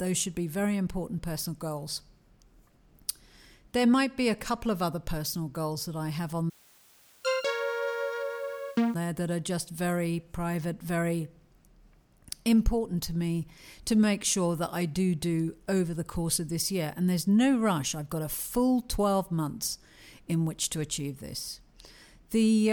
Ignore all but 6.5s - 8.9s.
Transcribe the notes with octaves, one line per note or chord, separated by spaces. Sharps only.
C5 F6
A#4 C#5
A#3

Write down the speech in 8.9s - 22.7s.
there that are just very private, very important to me to make sure that I do do over the course of this year. And there's no rush. I've got a full 12 months in which to achieve this. The